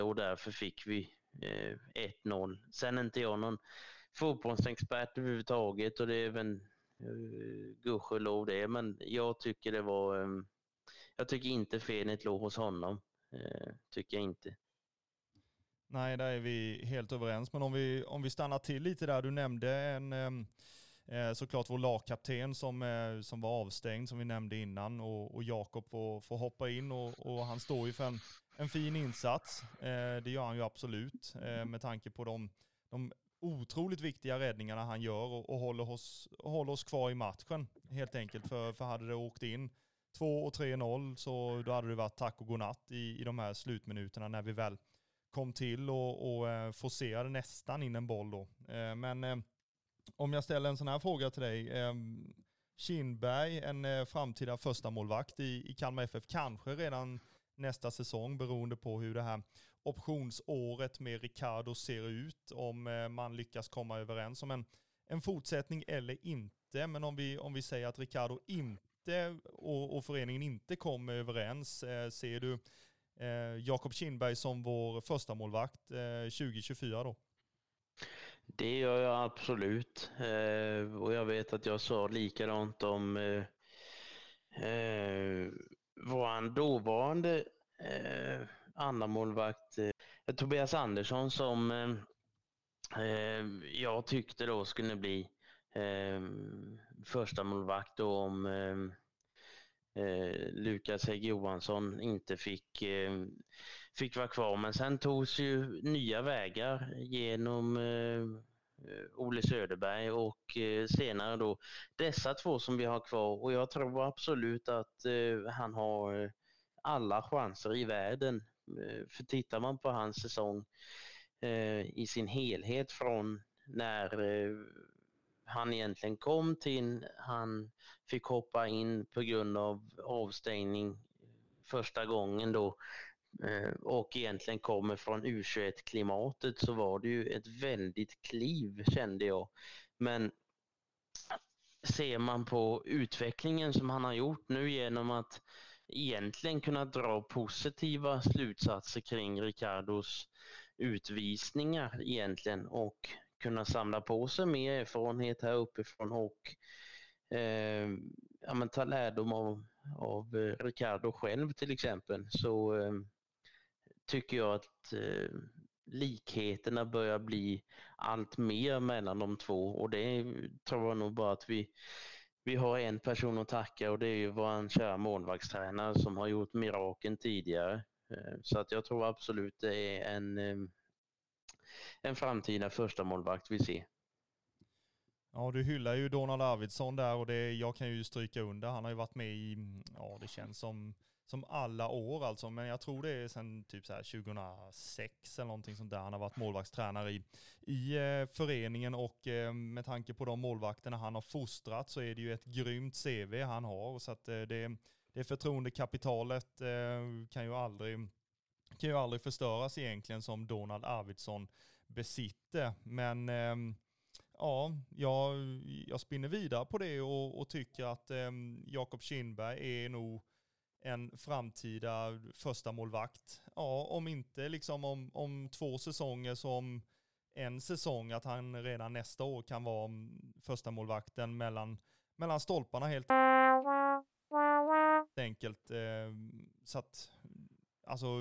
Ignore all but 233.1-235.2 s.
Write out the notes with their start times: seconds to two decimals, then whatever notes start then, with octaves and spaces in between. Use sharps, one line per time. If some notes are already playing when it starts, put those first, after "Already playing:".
Already playing: C4
233.65 C#4
234.33 D4
234.67 D#4